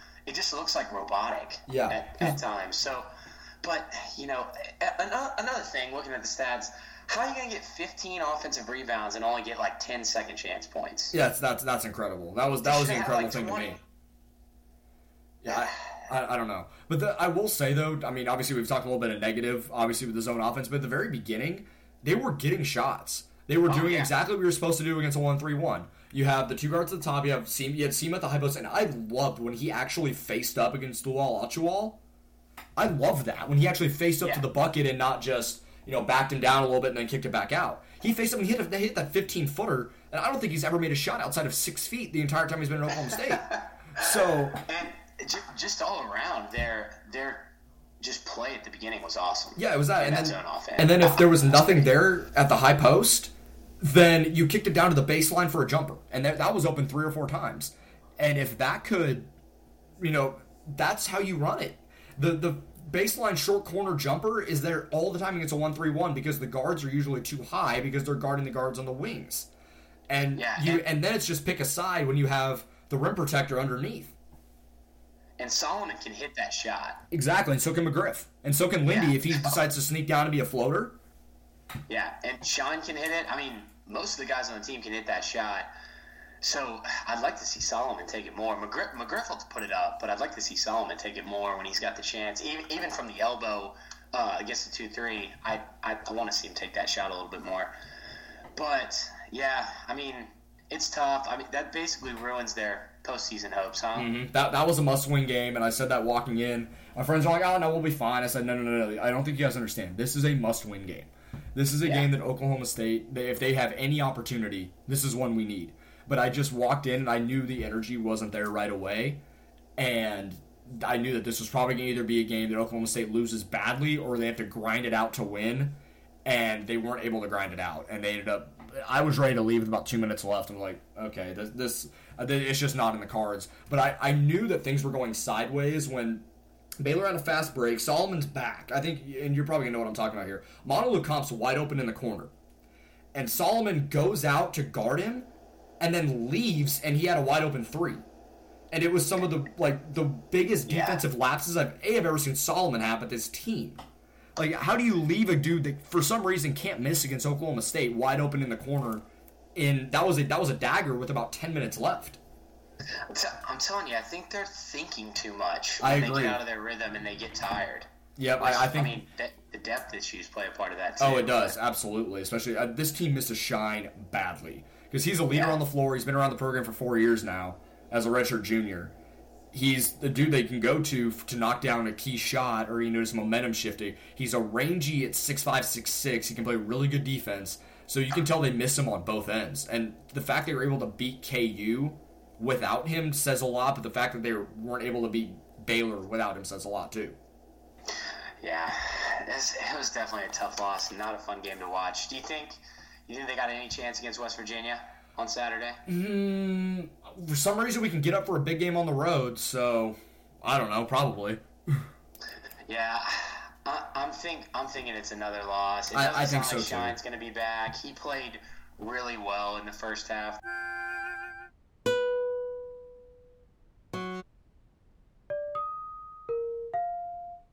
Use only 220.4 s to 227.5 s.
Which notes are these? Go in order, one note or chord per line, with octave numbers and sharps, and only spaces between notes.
F4 G5 G6
B4
F#3
D5
D#6
A#4
F5